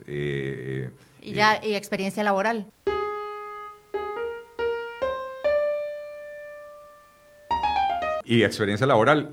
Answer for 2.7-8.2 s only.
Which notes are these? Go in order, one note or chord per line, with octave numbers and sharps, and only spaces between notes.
G#4
G#4
A#4
A#4
C5
D5
A#5
G#5
G5
F5
D#5